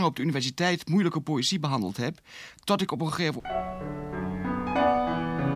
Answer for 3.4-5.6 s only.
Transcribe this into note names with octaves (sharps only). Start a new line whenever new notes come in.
F#5
F#3 C#5 E5
D3
F#2
B3
G#5
B3 D5 F#5
E3
C#3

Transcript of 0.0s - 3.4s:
op de universiteit moeilijke poëzie behandeld heb. Tot ik op een gegeven